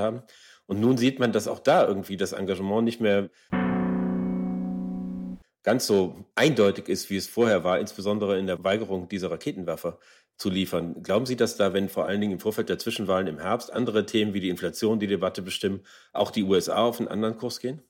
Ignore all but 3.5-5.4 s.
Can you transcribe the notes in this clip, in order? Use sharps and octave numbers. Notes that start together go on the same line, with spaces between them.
F#3 B3 C#4 F#4 A4 C5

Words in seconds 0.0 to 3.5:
haben. Und nun sieht man, dass auch da irgendwie das Engagement nicht mehr